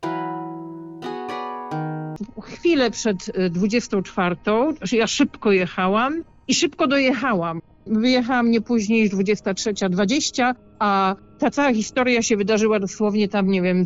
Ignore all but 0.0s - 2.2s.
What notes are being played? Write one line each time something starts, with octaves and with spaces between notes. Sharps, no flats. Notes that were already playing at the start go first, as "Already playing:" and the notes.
E3 F#3 B4 F5
B3 F#4 G#4
G#4 B4 C#5 D5
D#3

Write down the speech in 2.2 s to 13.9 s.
chwilę przed 24. Znaczy ja szybko jechałam i szybko dojechałam. Wyjechałam nie później niż 23.20, a ta cała historia się wydarzyła dosłownie tam, nie wiem,